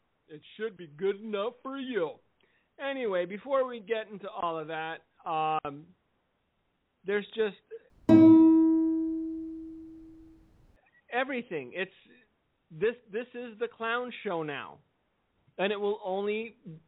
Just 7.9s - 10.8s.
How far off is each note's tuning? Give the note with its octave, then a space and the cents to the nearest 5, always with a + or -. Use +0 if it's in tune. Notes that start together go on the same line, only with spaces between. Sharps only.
E4 -35